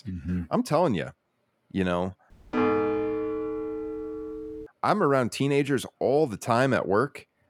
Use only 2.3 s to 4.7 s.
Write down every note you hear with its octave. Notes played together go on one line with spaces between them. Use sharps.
G#2 B2 D#4 A4